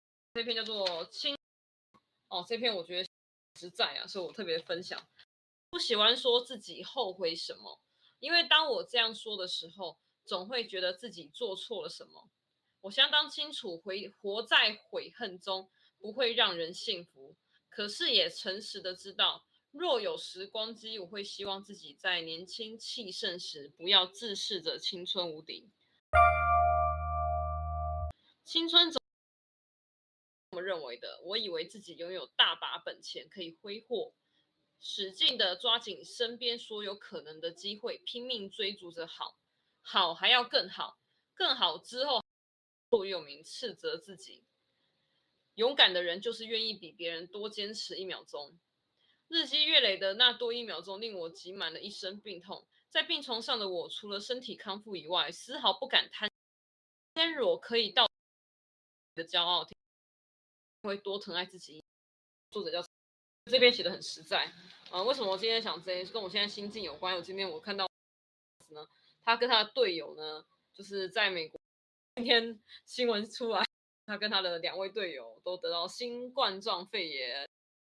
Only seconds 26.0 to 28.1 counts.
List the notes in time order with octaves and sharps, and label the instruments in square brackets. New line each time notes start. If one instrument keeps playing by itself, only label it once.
[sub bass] D#2 [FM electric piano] D#5 F5 D6